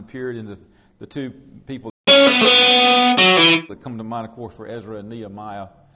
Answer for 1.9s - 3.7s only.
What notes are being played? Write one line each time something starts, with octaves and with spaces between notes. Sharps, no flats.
C#4
B3
A3
B3
F#3
E3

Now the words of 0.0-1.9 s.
and period, and the, the two people